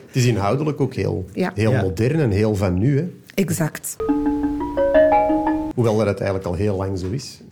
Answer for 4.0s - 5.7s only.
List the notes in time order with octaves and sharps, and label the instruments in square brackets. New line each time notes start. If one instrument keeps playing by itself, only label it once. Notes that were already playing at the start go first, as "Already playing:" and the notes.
Already playing: [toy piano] A4
D4
D4
D4
F4
F4 C#5
D4 D#5
B4 G#5
D#4
D#4 A5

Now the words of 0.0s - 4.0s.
Het is inhoudelijk ook heel, Ja. heel Ja. modern en heel van nu. Hè? Exact.